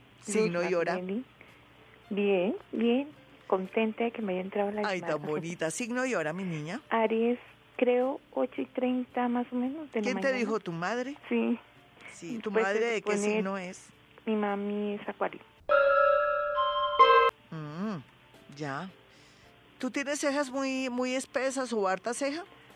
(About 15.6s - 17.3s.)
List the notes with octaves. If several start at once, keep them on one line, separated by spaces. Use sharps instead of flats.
C#5 D5 E6 F6
C6
A#4 C5 C6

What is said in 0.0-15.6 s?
Signo y hora. Bien, bien. Contenta de que me haya entrado la Ay, tan bonita. Signo y hora, mi niña. Aries, creo 8 y 30 más o menos de ¿Quién te dijo, tu madre? Sí. Sí, ¿tu pues madre de qué signo es? Mi mami es acuario.